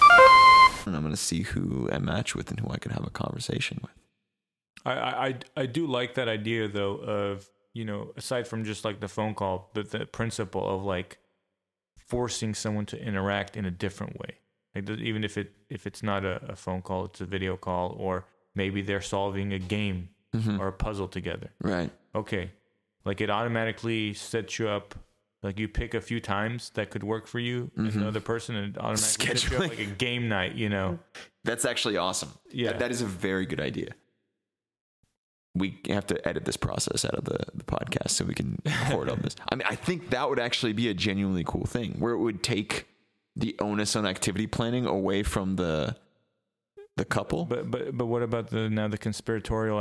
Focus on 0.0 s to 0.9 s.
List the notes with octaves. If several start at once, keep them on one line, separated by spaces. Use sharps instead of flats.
D6
F5
C5
C6